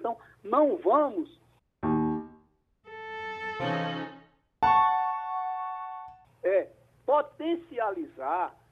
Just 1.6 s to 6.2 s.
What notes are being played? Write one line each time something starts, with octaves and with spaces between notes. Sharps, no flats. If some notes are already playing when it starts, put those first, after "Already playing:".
D#2
A4
C3 E3 F3 C#4 D#4
F#5 A5 C#6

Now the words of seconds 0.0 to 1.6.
Então, não vamos